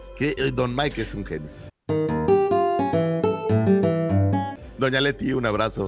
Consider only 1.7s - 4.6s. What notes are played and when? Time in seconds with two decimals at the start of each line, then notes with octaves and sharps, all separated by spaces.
1.89 D#3
2.09 D#2
2.28 G4
2.51 F4
2.79 C#4
2.93 E3
3.23 A4
3.49 A2
3.66 G3
3.83 E3
4.09 G2
4.33 C#4